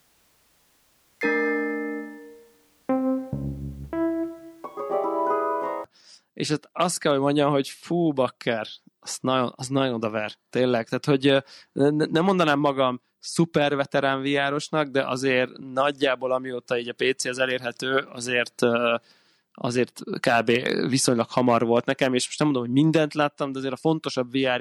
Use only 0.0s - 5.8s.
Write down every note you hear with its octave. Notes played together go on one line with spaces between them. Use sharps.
A3 D4 A#4 A6 C7
C4
C#2
E4
C#6
G#4 C#5
G#3 G4 D5 E5
E4
G#4 B4
C5 A#5 C#6